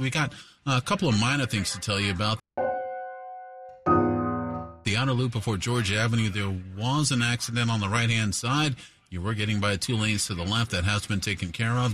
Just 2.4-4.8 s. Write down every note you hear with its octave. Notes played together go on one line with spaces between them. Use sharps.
C5 F#5
E2 G#2 F4 F#5 D#6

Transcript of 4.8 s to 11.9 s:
The outer loop before Georgia Avenue, there was an accident on the right hand side. You were getting by two lanes to the left. That has been taken care of.